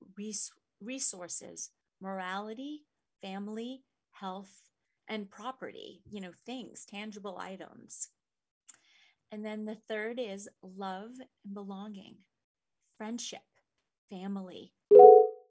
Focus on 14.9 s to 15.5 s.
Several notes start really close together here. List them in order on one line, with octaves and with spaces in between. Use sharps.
G#4 B4 F#5 A4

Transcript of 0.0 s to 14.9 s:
res- resources morality, family, health, and property, you know, things, tangible items. And then the third is love and belonging, friendship, family,